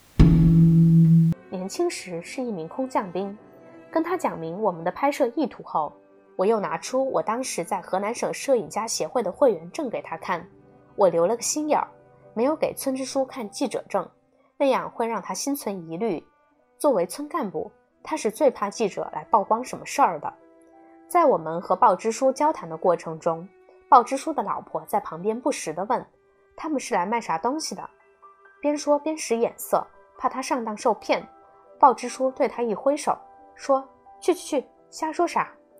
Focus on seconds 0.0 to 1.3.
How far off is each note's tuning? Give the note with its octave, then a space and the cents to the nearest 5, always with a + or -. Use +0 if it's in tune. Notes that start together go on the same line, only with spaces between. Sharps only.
E3 +0 C#4 +25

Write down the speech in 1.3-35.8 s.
年轻时是一名空降兵。跟他讲明我们的拍摄意图后，我又拿出我当时在河南省摄影家协会的会员证给他看。我留了个心眼儿。没有给村支书看记者证，那样会让他心存疑虑。作为村干部，他是最怕记者来曝光什么事儿的。在我们和鲍支书交谈的过程中，鲍支书的老婆在旁边不时地问：“他们是来卖啥东西的？”边说边使眼色，怕他上当受骗。鲍支书对他一挥手，说：“去去去，瞎说啥？